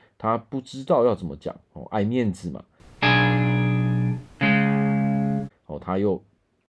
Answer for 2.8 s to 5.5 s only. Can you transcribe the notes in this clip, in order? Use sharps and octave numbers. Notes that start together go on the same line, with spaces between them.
B1 D4 G#4
C#3 G#3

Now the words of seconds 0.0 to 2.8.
他不知道要怎么讲哦，爱面子嘛